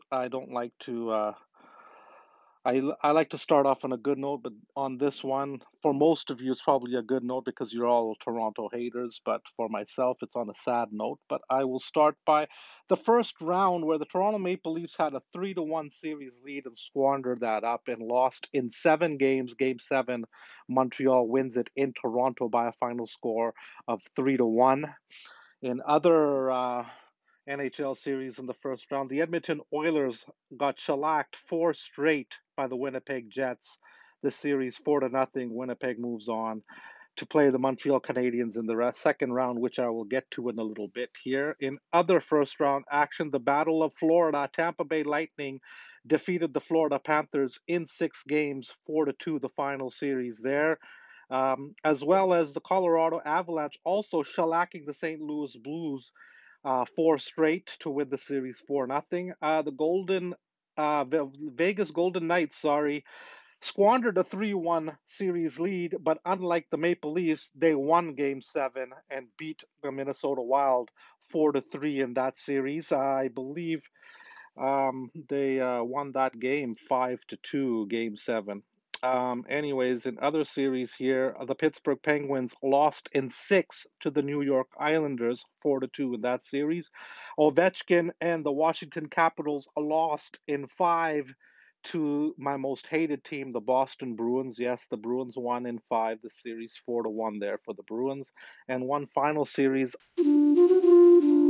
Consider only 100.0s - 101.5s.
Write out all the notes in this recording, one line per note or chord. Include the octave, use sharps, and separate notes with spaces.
F4
D4
F4
F#4
F4
D4